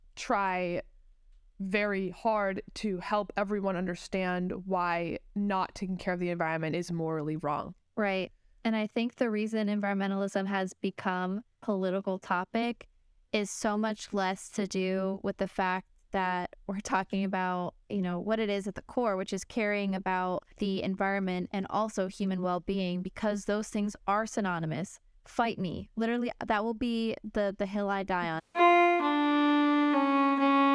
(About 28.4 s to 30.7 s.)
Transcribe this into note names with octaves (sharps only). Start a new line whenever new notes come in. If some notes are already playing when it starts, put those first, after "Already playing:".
F4
D4
C#4
C#4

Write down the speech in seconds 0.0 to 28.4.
try very hard to help everyone understand why not taking care of the environment is morally wrong. Right. And I think the reason environmentalism has become political topic is so much less to do with the fact that we're talking about, you know, what it is at the core, which is caring about the environment and also human well-being because those things are synonymous. Fight me. Literally that will be the the hill I die on.